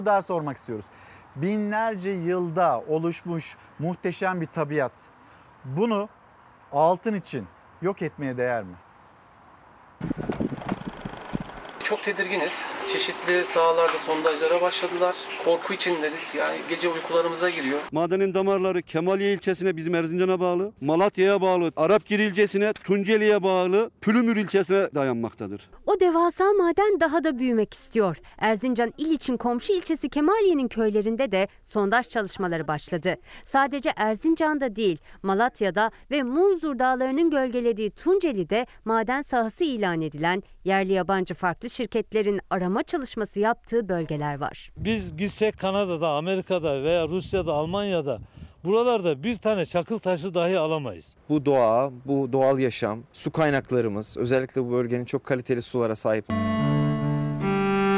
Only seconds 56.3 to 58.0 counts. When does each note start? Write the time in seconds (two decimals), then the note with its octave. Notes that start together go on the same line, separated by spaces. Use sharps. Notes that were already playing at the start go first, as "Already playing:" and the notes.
Already playing: G2 A3
56.60 D3
57.01 D3
57.41 G3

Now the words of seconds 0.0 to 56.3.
daha sormak istiyoruz. Binlerce yılda oluşmuş muhteşem bir tabiat. Bunu altın için yok etmeye değer mi? Çok tedirginiz. Çeşitli sahalarda sondajlara başladılar. Korku içindeyiz. Yani gece uykularımıza giriyor. Madenin damarları Kemaliye ilçesine bizim Erzincan'a bağlı, Malatya'ya bağlı, Arapgir ilçesine, Tunceli'ye bağlı, Pülümür ilçesine dayanmaktadır. O devasa maden daha da büyümek istiyor. Erzincan il için komşu ilçesi Kemaliye'nin köylerinde de sondaj çalışmaları başladı. Sadece Erzincan'da değil, Malatya'da ve Munzur dağlarının gölgelediği Tunceli'de maden sahası ilan edilen yerli yabancı farklı şirketlerin arama çalışması yaptığı bölgeler var. Biz gitsek Kanada'da, Amerika'da veya Rusya'da, Almanya'da buralarda bir tane çakıl taşı dahi alamayız. Bu doğa, bu doğal yaşam, su kaynaklarımız, özellikle bu bölgenin çok kaliteli sulara sahip